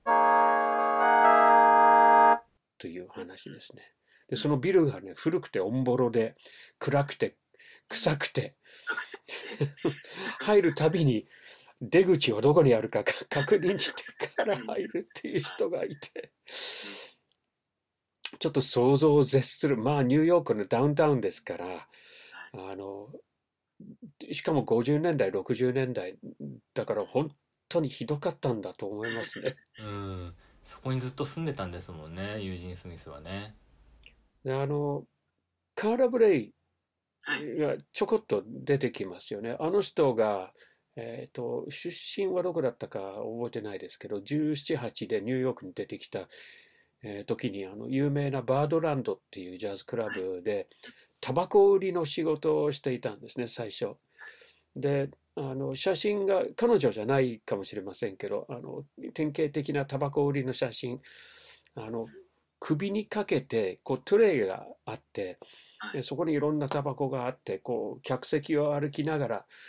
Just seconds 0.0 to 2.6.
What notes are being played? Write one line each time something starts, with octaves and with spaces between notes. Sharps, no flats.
A#3 D#4 G#4 C#5
C#5
F#5
E5